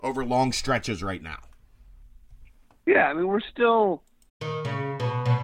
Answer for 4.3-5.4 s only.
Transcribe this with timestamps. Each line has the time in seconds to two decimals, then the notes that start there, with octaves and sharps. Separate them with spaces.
4.41 D#3
4.65 C#3
5.00 B2
5.25 B2